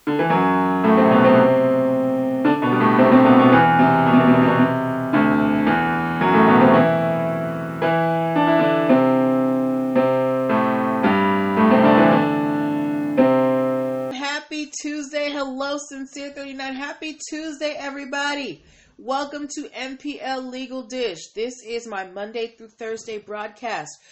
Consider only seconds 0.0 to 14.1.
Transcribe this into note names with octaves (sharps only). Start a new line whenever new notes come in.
D3
E3
F#2 F#3
A2 A3
C3 C4
B2 B3
C3 C4
D3 D4
B2 B3
G3
A2 A3
C3 C4
C3 C4
B2 B3
B2 B3
E2 E3
C3
B2
C3
B2
C3
B2
C3
B2
C3
D2 D3
E2 E3
F#2 F#3
A2 A3
B2 B3
C3 C4
E3 E4
E3 E4
D4
E4
D3 D4
C3 C4
C3 C4
A2 A3
G2 G3
A2 A3
C3 C4
D3 D4
E3 E4
D3 D4
C3 C4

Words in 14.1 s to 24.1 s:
Happy Tuesday. Hello, Sincere 39. Happy Tuesday, everybody. Welcome to NPL Legal Dish. This is my Monday through Thursday broadcast